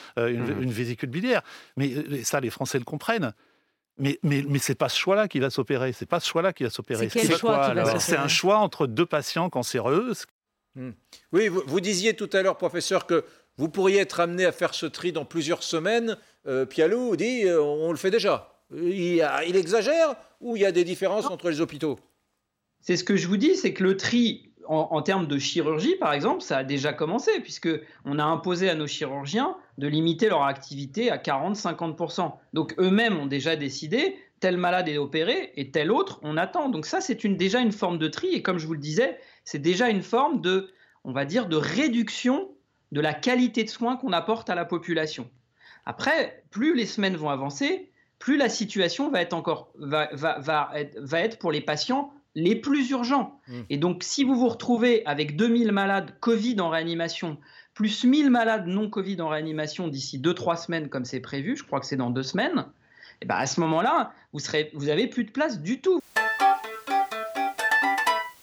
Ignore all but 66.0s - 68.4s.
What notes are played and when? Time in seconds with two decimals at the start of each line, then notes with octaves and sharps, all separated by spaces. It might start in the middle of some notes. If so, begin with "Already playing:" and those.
66.16 A3 A5
66.40 C#4 G4
66.64 A3
66.87 C#4 G4
67.11 A3
67.35 C#4 G4
67.58 A3 A5
67.71 A5
67.82 C#4 G4 B5
67.98 A5
68.06 A3 B5